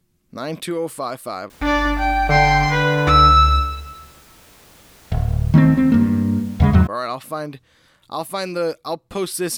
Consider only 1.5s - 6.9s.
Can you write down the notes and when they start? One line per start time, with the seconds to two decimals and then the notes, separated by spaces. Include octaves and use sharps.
1.61 G1 D4 D5
1.99 G5
2.29 D3 G5 C6
2.71 B4
3.07 C#2 E6
5.12 D1
5.54 D#3 A3 B3 C4
5.77 C4
5.92 G2 A#3
6.60 D#2 C#3 G#3
6.73 E2 G#2 F#3